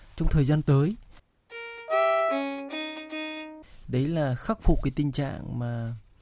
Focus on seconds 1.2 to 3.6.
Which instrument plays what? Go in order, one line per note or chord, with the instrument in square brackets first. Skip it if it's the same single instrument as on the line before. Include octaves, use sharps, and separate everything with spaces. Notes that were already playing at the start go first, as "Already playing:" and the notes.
[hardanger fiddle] A#4
[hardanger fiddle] G4 [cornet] E5
[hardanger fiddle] C#4
D#4
D#4